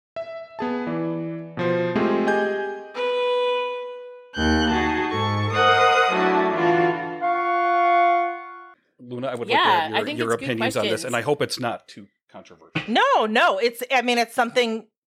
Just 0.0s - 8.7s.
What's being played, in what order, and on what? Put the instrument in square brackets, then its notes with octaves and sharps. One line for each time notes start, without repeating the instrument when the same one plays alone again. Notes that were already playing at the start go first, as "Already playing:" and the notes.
[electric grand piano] E5
B3 G#4 A5
E3 D5
B2 F3 C5
G#3 A3 C4 F4 G4 G#4
G4 G#4 D#5 G#5 G6
[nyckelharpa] B4
[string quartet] D#2 F#6 G6
D#4 F#4 G#4 A5
G#2 A4 C#6
A#4 C5 D#5 F#5 D#6
F#3 A3 D4 E4 F#4
D3 E3 F4 F#4
[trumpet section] F4 F#5 C#6 [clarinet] F5